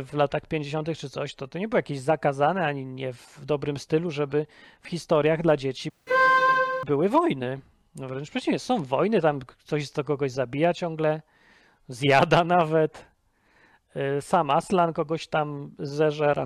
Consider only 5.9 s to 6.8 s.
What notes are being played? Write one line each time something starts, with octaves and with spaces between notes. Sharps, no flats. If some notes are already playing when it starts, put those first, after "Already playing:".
C5